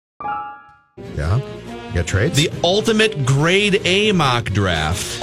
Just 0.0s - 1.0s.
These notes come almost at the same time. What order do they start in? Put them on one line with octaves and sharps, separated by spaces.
D6 G#5 F6 E6